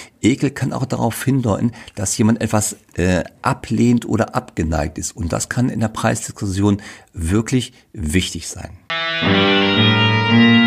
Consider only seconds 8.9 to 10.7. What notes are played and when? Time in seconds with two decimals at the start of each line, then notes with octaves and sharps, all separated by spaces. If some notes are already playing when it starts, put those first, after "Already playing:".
Already playing: E3
9.22 G2
9.34 G3
9.48 D4
9.61 A#4
9.74 A2
10.28 A#2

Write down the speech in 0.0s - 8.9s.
Ekel kann auch darauf hindeuten, dass jemand etwas äh, ablehnt oder abgeneigt ist. Und das kann in der Preisdiskussion wirklich wichtig sein.